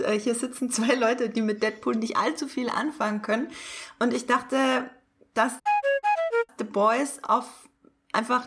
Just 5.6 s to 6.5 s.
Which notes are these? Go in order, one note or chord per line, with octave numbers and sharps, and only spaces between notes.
G#5
C#5
G#5
E5
A#4